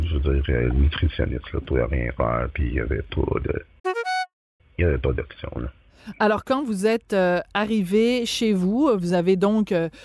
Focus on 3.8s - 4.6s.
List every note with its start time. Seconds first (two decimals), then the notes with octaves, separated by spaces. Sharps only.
3.85 F#4
3.95 A#4
4.05 F#5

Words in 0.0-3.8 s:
Je veux dire, euh, le nutritionniste là, pouvait rien faire, puis il y avait pas de.